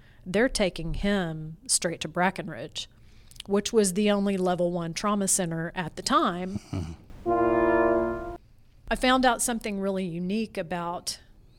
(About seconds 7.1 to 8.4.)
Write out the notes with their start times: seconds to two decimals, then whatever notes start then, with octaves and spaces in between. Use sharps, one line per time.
7.27 A#2 E4 F4